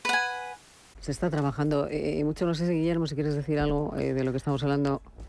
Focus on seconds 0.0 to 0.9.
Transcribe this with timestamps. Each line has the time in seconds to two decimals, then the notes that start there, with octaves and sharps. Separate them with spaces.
0.05 B4
0.09 F#5
0.13 G#5